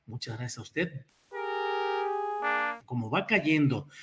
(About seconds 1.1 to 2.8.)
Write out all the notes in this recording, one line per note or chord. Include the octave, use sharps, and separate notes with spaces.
G4 G#4 A#4
A#3 D4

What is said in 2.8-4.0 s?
Como va cayendo.